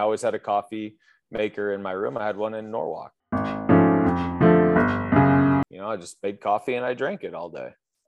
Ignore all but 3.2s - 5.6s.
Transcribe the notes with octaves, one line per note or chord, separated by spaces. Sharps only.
G#1
G#2 F3 A3 C#4
F2
D3 F3 A3
G1
F#2 C#3